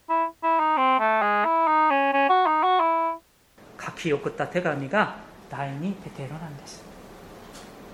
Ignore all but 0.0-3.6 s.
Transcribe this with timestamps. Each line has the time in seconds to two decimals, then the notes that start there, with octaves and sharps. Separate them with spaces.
0.09 E4
0.43 E4
0.59 D#4
0.77 C4
0.99 A3
1.22 G#3
1.44 E4
1.67 D#4
1.90 C#4
2.13 C#4
2.29 F#4
2.46 D#4
2.63 F#4
2.80 E4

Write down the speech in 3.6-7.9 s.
書き送った手紙が 第2ペテロなんです。